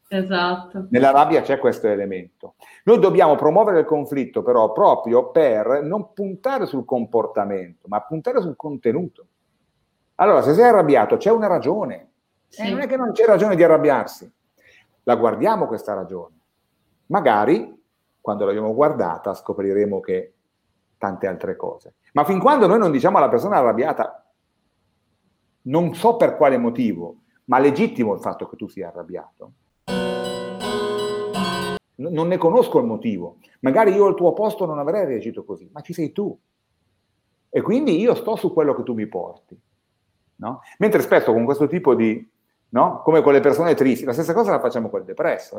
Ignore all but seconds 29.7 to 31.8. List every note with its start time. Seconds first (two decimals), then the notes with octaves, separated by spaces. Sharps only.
29.88 A#2 F#3 B3
30.24 B5
30.60 A#2 G#3 B3 B5
30.98 B5
31.34 F#2 C#3 F3 B5
31.44 C#6
31.52 B5
31.62 A#5